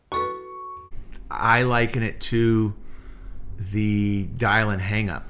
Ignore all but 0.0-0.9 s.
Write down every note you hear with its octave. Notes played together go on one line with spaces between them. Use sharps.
F#4 A4 B4 C#6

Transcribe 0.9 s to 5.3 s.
I- liken it to the dial and hang up.